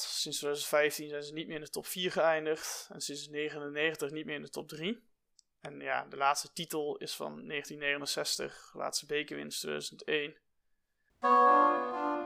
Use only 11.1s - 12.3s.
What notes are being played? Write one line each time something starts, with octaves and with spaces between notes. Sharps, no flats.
B3 C#5
D4 F4
B3
D4 F4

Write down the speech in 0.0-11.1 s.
Sinds 2015 zijn ze niet meer in de top 4 geëindigd. En sinds 1999 niet meer in de top 3. En ja, de laatste titel is van 1969, laatste bekerwinst 2001.